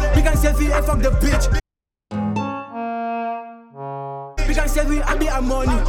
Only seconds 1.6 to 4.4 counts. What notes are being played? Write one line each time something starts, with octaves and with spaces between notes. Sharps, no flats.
E2 G#2
C#4 A5
A#3
C#3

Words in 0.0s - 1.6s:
We can save it fuck the bitch.